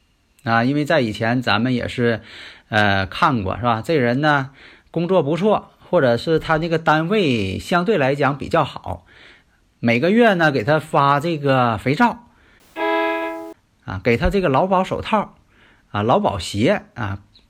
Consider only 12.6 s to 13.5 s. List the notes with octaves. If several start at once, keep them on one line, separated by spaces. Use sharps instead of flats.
E4 G#4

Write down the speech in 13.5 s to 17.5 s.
啊，给他这个劳保手套，啊，劳保鞋啊，